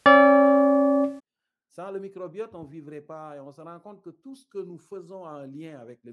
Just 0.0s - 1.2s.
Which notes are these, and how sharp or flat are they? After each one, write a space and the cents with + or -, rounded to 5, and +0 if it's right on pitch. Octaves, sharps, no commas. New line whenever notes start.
C#4 -30 D5 -30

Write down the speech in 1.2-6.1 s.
Sans le microbiote, on ne vivrait pas. Et on se rend compte que tout ce que nous faisons en lien avec le